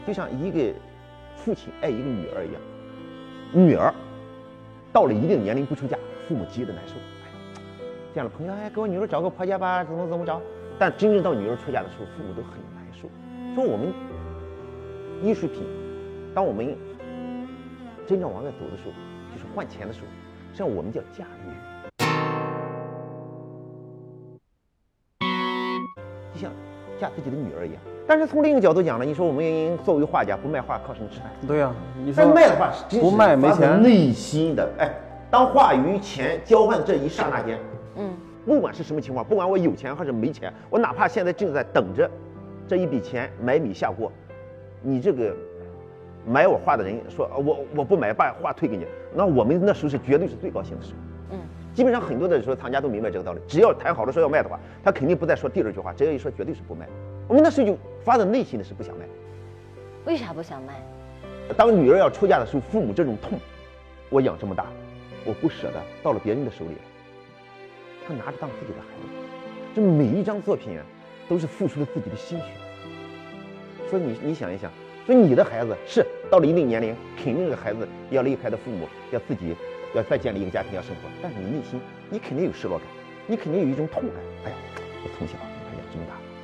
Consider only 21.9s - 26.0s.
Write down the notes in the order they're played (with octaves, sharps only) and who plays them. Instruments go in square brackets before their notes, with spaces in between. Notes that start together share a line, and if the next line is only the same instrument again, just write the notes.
[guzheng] B2 D#3 F#3 C4 A4
[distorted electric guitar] F#3 [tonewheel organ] B3 [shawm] B5 [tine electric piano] C#6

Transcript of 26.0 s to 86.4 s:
就像嫁自己的女儿一样。但是从另一个角度讲呢，你说我们作为画家不卖画靠什么吃饭？对呀、你说卖的话，真不卖没钱，内心的哎，当话与钱交换的这一刹那间，嗯，不管是什么情况，不管我有钱还是没钱，我哪怕现在正在等着这一笔钱买米下锅，你这个买我画的人说，呃我我不买，把画退给你，那我们那时候是绝对是最高兴的时候。嗯，基本上很多的时候，藏家都明白这个道理。只要谈好了说要卖的话，他肯定不再说第二句话，只要一说绝对是不卖。我们那时候就发自内心的是不想卖。为啥不想卖？当女儿要出嫁的时候，父母这种痛，我养这么大，我不舍得，到了别人的手里了，他拿着当自己的孩子，这每一张作品啊，都是付出了自己的心血。说你你想一想，说你的孩子是到了一定年龄，肯定这个孩子要离开的父母，要自己要再建立一个家庭，要生活，但是你内心你肯定有失落感，你肯定有一种痛感。哎呀，我从小你看养这么大，